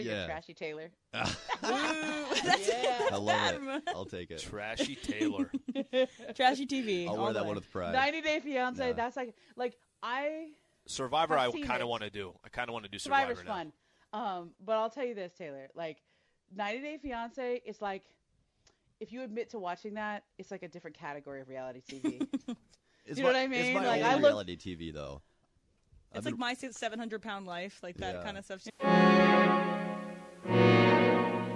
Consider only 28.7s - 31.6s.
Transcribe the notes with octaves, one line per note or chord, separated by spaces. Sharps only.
F3 G#3 C#4 F#4
A#2 F#3 B3 D#4